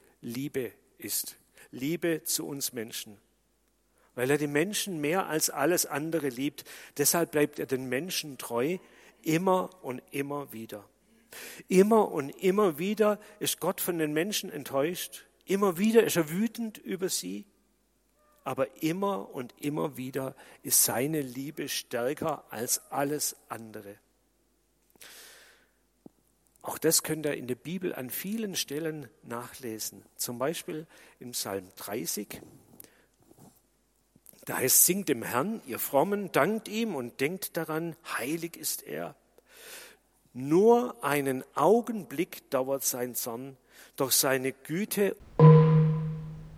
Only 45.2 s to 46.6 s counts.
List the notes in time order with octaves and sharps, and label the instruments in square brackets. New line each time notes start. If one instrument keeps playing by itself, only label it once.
[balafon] D#3